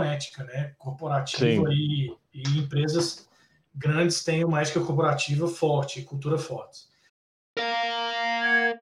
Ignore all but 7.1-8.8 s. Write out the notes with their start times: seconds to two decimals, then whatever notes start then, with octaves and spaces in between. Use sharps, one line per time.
7.57 A#4 F5
8.42 F#5 G#6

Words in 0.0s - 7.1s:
ética, né? Corporativa e, e, empresas grandes têm uma ética corporativa forte, cultura forte.